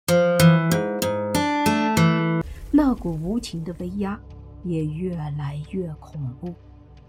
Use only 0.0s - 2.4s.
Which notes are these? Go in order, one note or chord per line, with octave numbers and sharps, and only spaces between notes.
F3
E3
G#2
G#2
D4
A3
E3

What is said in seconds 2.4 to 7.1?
那股无情的威压也越来越恐怖。